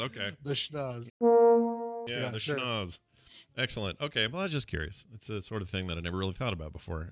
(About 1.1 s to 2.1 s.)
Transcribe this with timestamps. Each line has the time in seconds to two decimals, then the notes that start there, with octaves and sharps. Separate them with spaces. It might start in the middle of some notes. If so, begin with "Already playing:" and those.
1.22 A#3